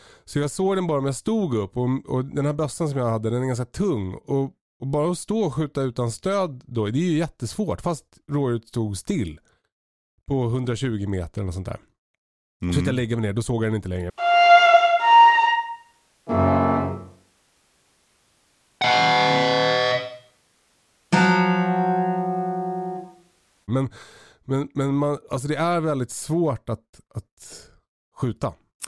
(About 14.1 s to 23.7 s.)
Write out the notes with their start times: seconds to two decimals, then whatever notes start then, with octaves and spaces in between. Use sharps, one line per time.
14.23 F5
15.02 A#5
16.29 A#1 F#2 C#3 E3 A3 A#3
18.82 D#5 F#5
21.12 F3 F#3 F#4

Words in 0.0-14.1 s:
så jag såg den bara om jag stod upp och, och den här bössan som jag hade den är ganska tung. Och, och bara att stå och skjuta utan stöd då, det är ju jättesvårt fast rådjuret stod still. På 120 meter eller sånt där. Mm. Så att jag lägger mig ner, då såg jag den inte längre.